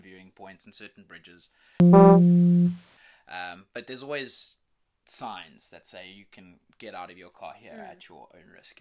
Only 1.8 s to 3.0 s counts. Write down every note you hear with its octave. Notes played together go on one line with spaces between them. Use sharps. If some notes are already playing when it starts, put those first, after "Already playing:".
Already playing: F3
G3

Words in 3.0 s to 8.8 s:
Um, but there's always signs that say you can get out of your car here Mm. at your own risk.